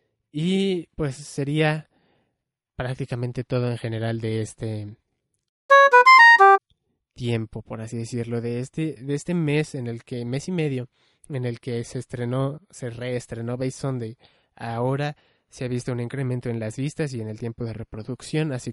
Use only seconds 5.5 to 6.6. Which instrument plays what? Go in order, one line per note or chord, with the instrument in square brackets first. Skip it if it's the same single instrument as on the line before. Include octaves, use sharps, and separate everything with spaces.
[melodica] C#5
B4
C6
A#5
G4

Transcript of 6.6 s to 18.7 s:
tiempo, por así decirlo, de este, de este mes en el que, mes y medio, en el que se estrenó, se reestrenó Base Sunday. Ahora se ha visto un incremento en las vistas y en el tiempo de reproducción, así